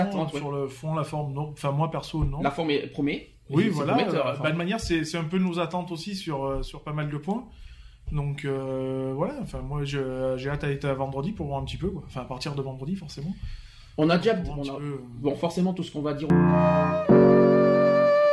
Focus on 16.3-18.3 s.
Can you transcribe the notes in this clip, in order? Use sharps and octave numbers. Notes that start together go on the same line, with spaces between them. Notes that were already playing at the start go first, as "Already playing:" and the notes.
Already playing: F2 D3 F3
D#5
C#3 F#3 A#3 D5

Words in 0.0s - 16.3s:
attentes ouais. Sur le fond, la forme, non. Enfin, moi, perso, non. La forme est promet. Oui, voilà. euh, bah, de manière, c'est c'est un peu nos attentes aussi sur euh, sur pas mal de points. Donc euh, voilà. Enfin, moi, j'ai hâte à être à vendredi pour voir un petit peu. Quoi. Enfin, à partir de vendredi, forcément. on a déjà on petit a- peu, euh, Bon, forcément, tout ce qu'on va dire